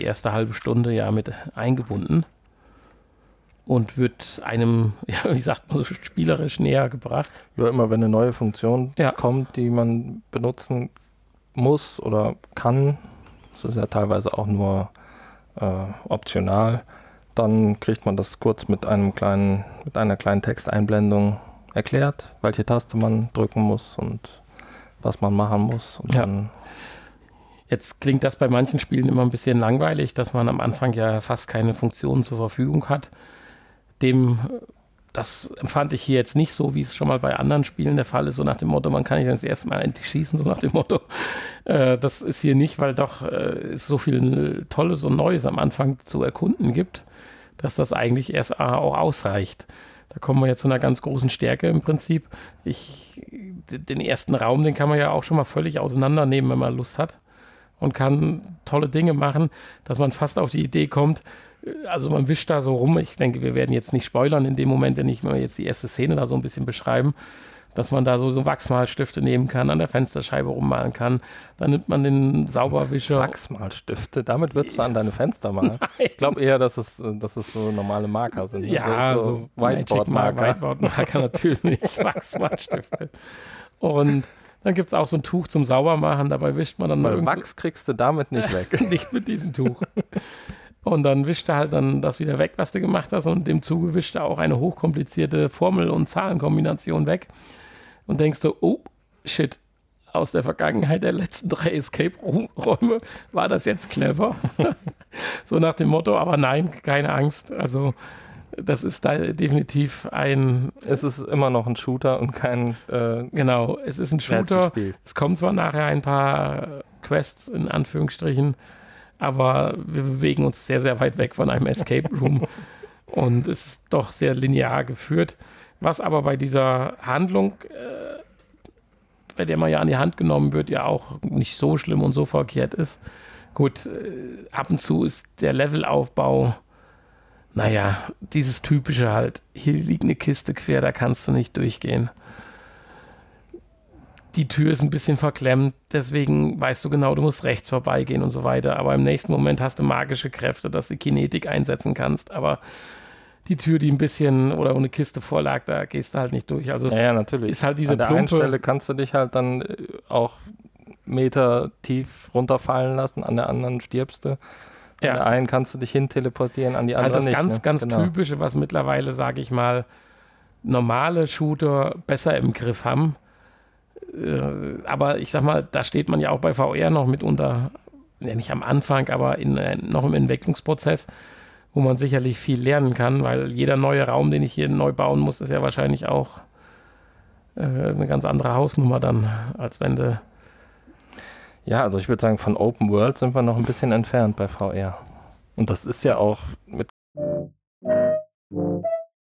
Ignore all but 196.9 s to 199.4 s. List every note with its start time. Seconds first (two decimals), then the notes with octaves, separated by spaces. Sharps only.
197.16 G1 F2 D3 D5
197.84 G#2 D#3 F#3 B3 D#5
198.52 G2 D3 F3
198.85 E5